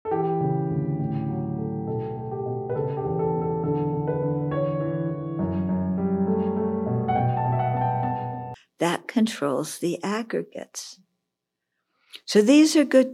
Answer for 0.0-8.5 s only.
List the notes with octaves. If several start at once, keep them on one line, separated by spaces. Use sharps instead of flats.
A4
E3 G4
C#3
D2
A2
F#3
A3
B2 A4
A3
G4
B2
B4
C#3 A4
G4
E2
A4
B3
A4
D3 A4
D3
B4
D3
E3 C#5
E3
E3
F#2
F#2
G3
A3
A3
B2
F#5
B2 G5
A5
B2
E5
F#5
B3 A5
G5
B3 A5
B3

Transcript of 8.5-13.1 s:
that controls the aggregates? So these are good